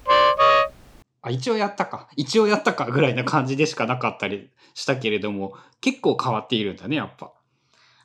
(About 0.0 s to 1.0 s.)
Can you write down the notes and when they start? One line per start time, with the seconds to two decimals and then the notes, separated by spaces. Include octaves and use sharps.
0.08 C5 D5
0.39 C#5 D#5